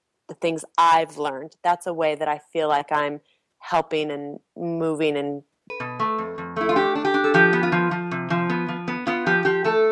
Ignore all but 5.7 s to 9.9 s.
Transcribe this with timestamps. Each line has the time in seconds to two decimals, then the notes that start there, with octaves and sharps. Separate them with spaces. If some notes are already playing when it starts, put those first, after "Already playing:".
Already playing: B4
5.80 B2
6.00 A3
6.18 F2
6.38 F2
6.56 A3 E4
6.69 F4
6.76 D4 G4
6.95 D4
7.05 G4
7.14 D4
7.24 A4
7.34 F3 G4
7.53 B3
7.63 F4
7.72 F3
7.91 F3
8.11 C3
8.30 F3
8.50 B3
8.68 F3
8.88 B3
9.07 B3 F4
9.26 F3 G4
9.45 F3 G4
9.64 A3 A4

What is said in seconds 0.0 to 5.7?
the things I've learned. That's a way that I feel like I'm helping and moving and